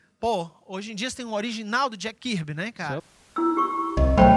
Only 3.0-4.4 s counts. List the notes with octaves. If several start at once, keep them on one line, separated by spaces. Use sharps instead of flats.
E4 E6
G4 C#6
C2 D#5
B1 F#3 A3 C5 G5 B5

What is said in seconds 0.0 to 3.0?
Pô, hoje em dia você tem um original do Jack Kirby, né, Você é cara?